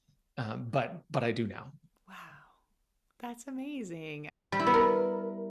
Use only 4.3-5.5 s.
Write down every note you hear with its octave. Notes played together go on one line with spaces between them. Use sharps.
G3
E4
B3
A#4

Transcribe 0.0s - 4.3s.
um, but but I do now. Wow, that's amazing!